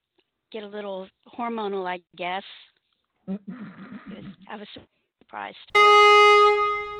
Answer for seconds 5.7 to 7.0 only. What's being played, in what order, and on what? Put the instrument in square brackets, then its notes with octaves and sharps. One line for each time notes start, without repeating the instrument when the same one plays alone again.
[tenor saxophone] G#4